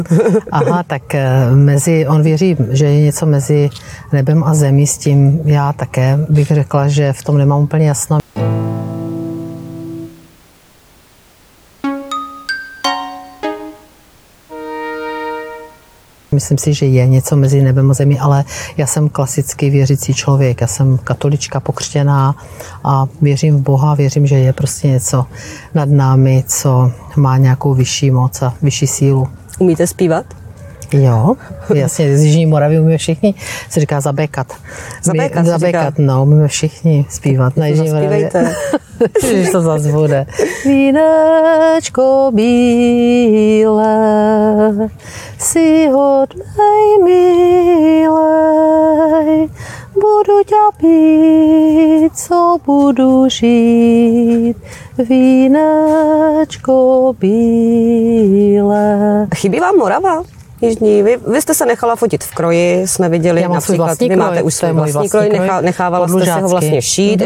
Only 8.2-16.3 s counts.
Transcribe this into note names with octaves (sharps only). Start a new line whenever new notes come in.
A2 C3 E3
C#4
D#6
G6
C#4 F#5 A#5 C6 A#6
D#4 G#4
D#4 A#4